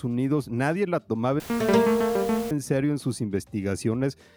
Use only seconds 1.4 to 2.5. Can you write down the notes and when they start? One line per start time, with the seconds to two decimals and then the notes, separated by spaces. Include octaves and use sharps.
1.50 A#3
1.60 A3
1.68 G3
1.73 A#3
1.86 A3
2.00 A3
2.15 G3
2.29 A3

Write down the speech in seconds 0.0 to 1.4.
Unidos, nadie la tomaba